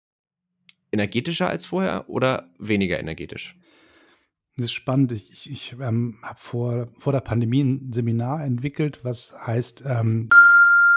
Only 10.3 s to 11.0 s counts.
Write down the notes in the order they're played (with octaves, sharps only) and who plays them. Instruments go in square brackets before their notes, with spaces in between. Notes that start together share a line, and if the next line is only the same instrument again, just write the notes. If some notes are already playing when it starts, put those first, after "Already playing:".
[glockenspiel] F6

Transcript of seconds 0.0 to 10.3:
energetischer als vorher oder weniger energetisch? Das ist spannend. Ich, ich, ich ähm, habe vor, vor der Pandemie ein Seminar entwickelt, was heißt ähm,